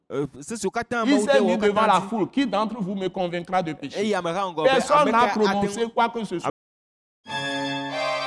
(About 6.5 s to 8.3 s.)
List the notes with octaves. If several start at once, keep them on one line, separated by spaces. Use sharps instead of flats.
C#3 A5 G#6
C#5 D#5 E5 G5 C6 D6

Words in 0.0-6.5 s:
euh, Il s'est mis devant la foule. Qui d'entre vous me convaincra de péché? Personne n'a prononcé quoi que ce soit.